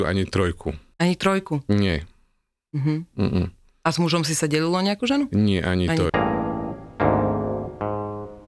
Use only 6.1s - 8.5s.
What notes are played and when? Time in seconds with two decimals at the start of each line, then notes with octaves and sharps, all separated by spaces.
6.14 A1 G2 A#3 G#4 A#5
7.00 G#1 D2 G#2 A#3
7.81 G#2